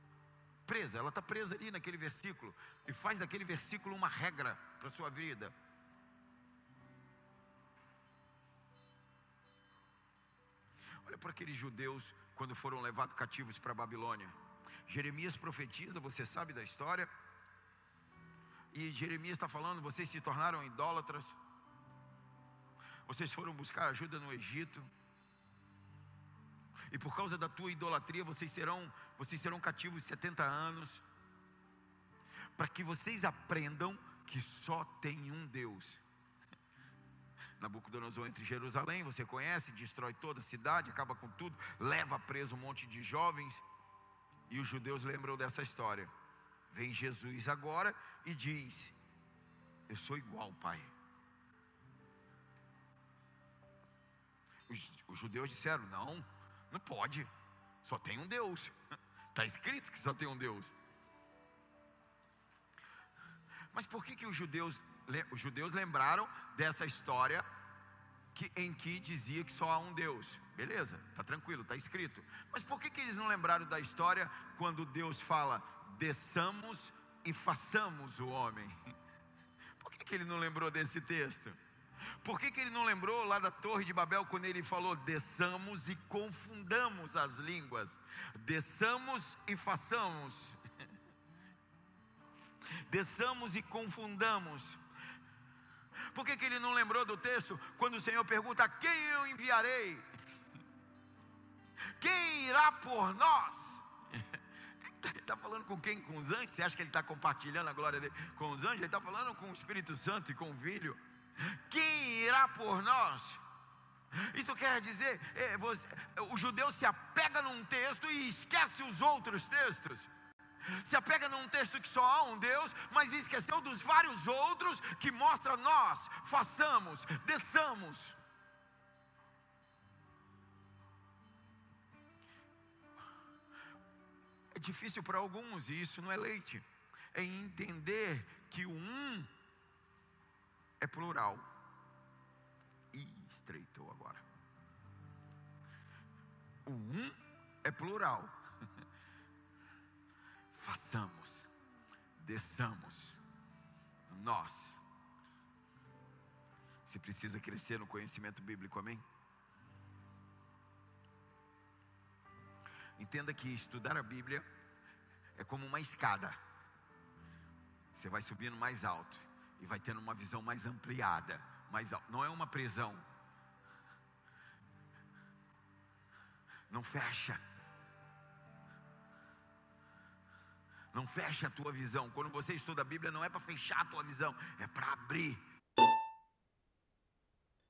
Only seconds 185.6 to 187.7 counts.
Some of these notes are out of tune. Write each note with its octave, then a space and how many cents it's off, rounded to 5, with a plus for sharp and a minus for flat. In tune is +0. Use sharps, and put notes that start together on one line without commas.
A5 +15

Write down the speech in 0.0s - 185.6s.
Presa, ela está presa ali naquele versículo e faz daquele versículo uma regra para a sua vida. Olha para aqueles judeus quando foram levados cativos para a Babilônia. Jeremias profetiza, você sabe da história. E Jeremias está falando: vocês se tornaram idólatras, vocês foram buscar ajuda no Egito, e por causa da tua idolatria vocês serão, vocês serão cativos 70 anos, para que vocês aprendam que só tem um Deus. Nabucodonosor entre Jerusalém, você conhece, destrói toda a cidade, acaba com tudo, leva preso um monte de jovens. E os judeus lembram dessa história. Vem Jesus agora e diz: Eu sou igual, Pai. Os, os judeus disseram: Não, não pode, só tem um Deus. Está escrito que só tem um Deus. Mas por que, que os judeus os judeus lembraram dessa história que, em que dizia que só há um Deus. Beleza, está tranquilo, está escrito. Mas por que, que eles não lembraram da história quando Deus fala, desçamos e façamos o homem? Por que, que ele não lembrou desse texto? Por que, que ele não lembrou lá da Torre de Babel quando ele falou: desçamos e confundamos as línguas, desçamos e façamos, desçamos e confundamos. Por que, que ele não lembrou do texto quando o Senhor pergunta: Quem eu enviarei? Quem irá por nós? Ele está falando com quem? Com os anjos? Você acha que ele está compartilhando a glória dele com os anjos? Ele está falando com o Espírito Santo e com o Filho. Quem irá por nós? Isso quer dizer, é, você, o judeu se apega num texto e esquece os outros textos se apega num texto que só há um Deus, mas esqueceu dos vários outros que mostra nós, façamos, desçamos. É difícil para alguns, e isso não é leite, é entender que o um é plural. E estreitou agora. O um é plural façamos, desçamos, nós. Você precisa crescer no conhecimento bíblico, amém? Entenda que estudar a Bíblia é como uma escada. Você vai subindo mais alto e vai tendo uma visão mais ampliada, mais. Não é uma prisão. Não fecha. Não feche a tua visão. Quando você estuda a Bíblia, não é para fechar a tua visão, é para abrir